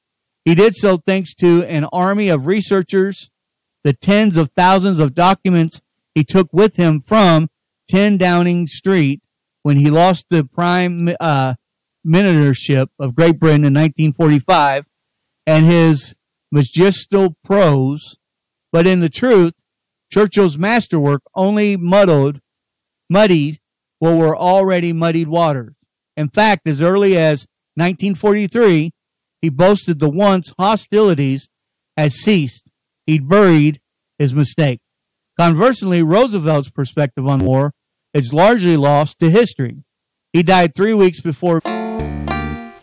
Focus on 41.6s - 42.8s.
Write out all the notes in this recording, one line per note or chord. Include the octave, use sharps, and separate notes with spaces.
F#3 A3 F4
D2
A#3 F4 G4